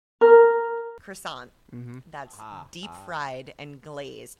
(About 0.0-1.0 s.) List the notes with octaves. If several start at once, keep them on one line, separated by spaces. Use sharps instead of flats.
A#4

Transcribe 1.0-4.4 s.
croissant Mm-hmm. that's Ah, deep ah. fried and glazed.